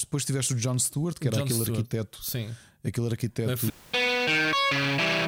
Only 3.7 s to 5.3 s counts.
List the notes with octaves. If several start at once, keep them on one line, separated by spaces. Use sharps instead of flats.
B3
D#3
C#5
C#3
E3 G3